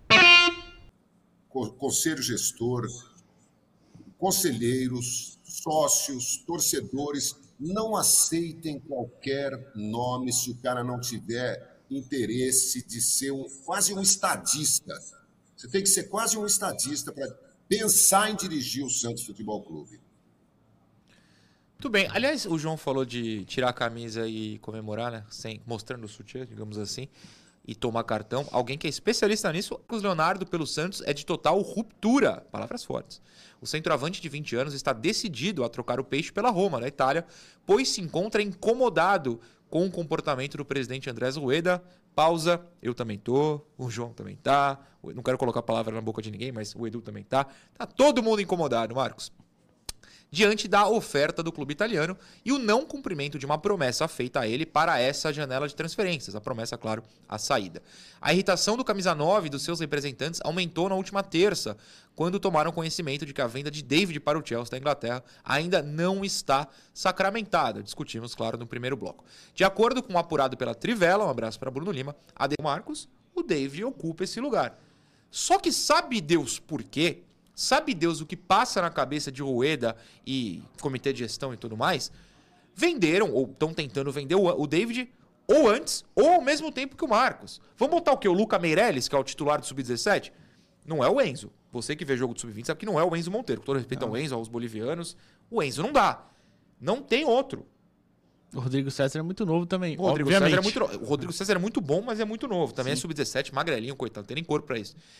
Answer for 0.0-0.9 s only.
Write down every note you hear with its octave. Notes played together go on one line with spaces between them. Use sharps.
A3
F#4
F4